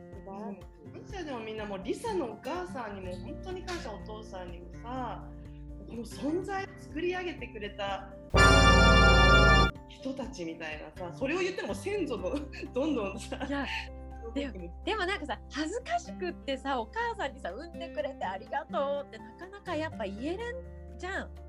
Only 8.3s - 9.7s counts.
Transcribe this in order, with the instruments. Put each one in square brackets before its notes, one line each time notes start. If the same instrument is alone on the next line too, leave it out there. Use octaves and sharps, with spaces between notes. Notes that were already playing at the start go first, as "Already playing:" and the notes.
[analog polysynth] A1 F#2 C3 D6 F6 A6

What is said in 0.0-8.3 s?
感謝でもみんなもうリサのお母さんにも本当に感謝お父さんにもさこの存在を作り上げてくれた